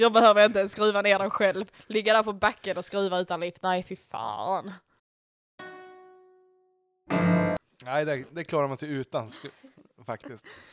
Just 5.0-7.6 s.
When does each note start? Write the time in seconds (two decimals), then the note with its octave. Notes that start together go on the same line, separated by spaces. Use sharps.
5.59 F#4
7.10 G1 G#2 E3 F3 G#3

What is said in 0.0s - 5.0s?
Jag behöver inte ens skruva ner den själv. Ligga där på backen och skruva utan lift. Nej, fy fan.